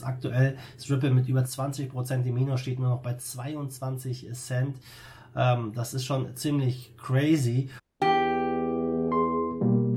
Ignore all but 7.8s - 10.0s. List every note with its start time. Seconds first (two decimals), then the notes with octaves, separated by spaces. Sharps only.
8.02 E2 G4
9.07 G#4 C6
9.61 B2 G3 A#3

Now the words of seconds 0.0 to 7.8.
Aktuell ist Ripple mit über 20 Prozent im Minus, steht nur noch bei 22 Cent ähm, das ist schon ziemlich crazy.